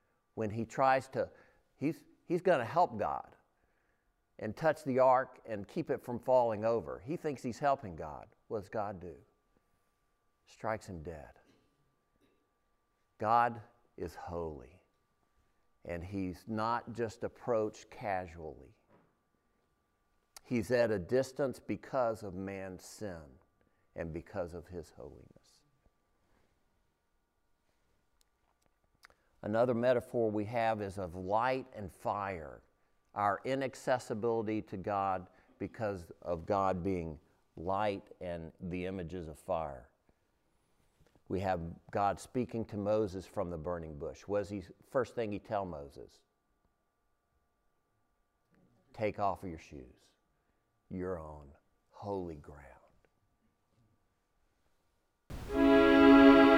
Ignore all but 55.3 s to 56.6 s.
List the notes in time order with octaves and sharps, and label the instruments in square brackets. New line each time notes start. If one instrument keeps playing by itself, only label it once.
[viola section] C#4 E4 G#4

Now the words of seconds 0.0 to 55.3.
when he tries to, he's, he's going to help God and touch the ark and keep it from falling over? He thinks he's helping God. What does God do? Strikes him dead. God is holy and he's not just approached casually. He's at a distance because of man's sin and because of his holiness. Another metaphor we have is of light and fire, our inaccessibility to God because of God being light and the images of fire. We have God speaking to Moses from the burning bush. What is he first thing he tell Moses? Take off your shoes. You're on holy ground.